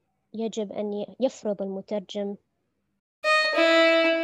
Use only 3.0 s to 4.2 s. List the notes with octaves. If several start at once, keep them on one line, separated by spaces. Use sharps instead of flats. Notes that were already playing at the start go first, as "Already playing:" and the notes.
D#5
E4